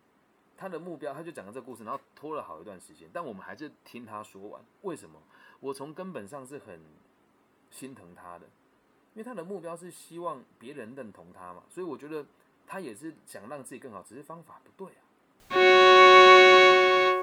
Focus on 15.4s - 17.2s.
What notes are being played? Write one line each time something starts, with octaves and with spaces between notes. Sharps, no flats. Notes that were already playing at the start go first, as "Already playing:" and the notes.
F#4 C#5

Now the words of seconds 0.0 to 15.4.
他的目标，他就讲了这个故事，然后拖了好一段时间，但我们还是听他说完。为什么？我从根本上是很。心疼他的，因为他的目标是希望别人认同他嘛，所以我觉得他也是想让自己更好，只是方法不对啊。